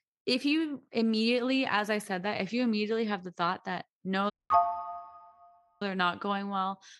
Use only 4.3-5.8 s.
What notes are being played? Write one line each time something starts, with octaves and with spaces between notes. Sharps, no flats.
F5 A5 C#6 D#6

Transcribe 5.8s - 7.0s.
they're not going well,